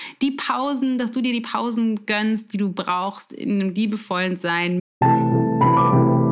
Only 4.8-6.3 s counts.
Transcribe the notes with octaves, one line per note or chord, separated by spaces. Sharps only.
C3 E3 A3 A5
C3 E3 A3
C3 E3 A3 B5
D6
C3 E3 A3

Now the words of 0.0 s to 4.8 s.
die Pausen, dass du dir die Pausen gönnst, die du brauchst, in einem liebevollen Sein